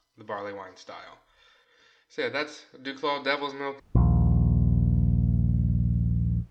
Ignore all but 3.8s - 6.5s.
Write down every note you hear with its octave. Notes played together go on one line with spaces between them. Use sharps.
A#1 D#2